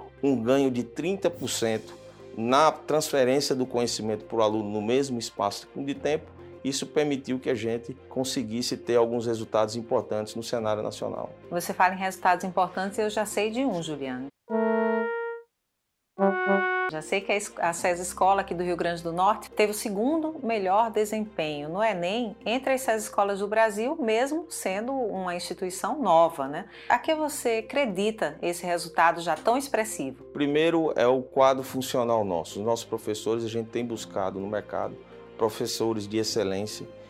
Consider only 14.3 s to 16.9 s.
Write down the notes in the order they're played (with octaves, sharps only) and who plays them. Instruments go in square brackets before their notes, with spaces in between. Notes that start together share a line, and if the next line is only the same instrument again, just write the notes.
[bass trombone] A3 [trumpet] A#4
[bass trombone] G3 [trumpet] F#4
[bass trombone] G3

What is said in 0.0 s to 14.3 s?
um ganho de 30% na transferência do conhecimento para o aluno no mesmo espaço de tempo isso permitiu que a gente conseguisse ter alguns resultados importantes no cenário nacional. Você fala em resultados importantes, eu já sei de um, Juliano.